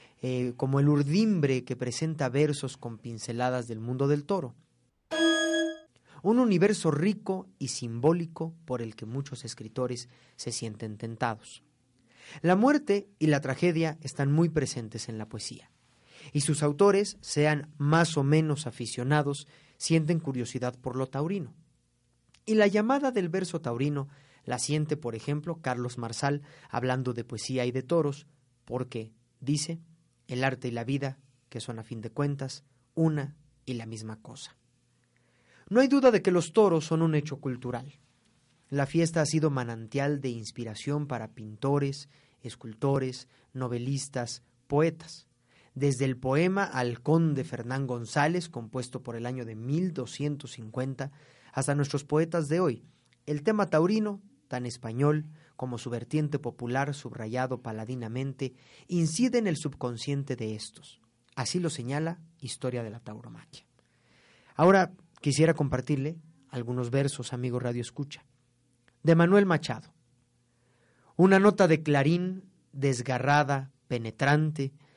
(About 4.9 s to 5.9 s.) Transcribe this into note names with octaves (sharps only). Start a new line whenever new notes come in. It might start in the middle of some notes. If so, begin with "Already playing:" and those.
D#4 E4 D#5 G#6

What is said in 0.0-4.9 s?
eh, como el urdimbre que presenta versos con pinceladas del mundo del toro,